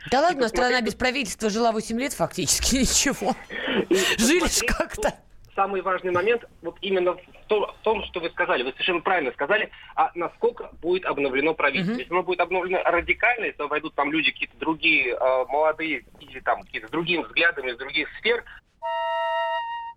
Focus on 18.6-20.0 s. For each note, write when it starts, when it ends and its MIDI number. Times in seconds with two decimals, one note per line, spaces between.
18.83 19.56 76
18.83 19.89 82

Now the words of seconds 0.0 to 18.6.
Да ладно, страна без правительства жила 8 лет фактически, ничего. Жили как-то. Самый важный момент вот именно в то- в том, что вы сказали. Вы совершенно правильно сказали, а насколько будет обновлено правительство. Если оно будет обновлено радикально, если войдут там люди какие-то другие, э, молодые, или там какие-то другими взглядами из других сфер,